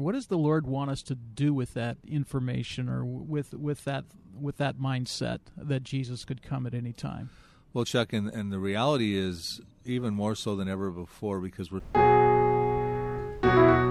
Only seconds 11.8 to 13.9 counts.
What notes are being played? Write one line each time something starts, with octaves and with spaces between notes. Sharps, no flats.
B2 F#3 G#4
B2 F#3 F#4
E4
F#4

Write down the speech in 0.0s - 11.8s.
What does the Lord want us to do with that information or with with that with that mindset that Jesus could come at any time? Well, Chuck, and, and the reality is even more so than ever before because we're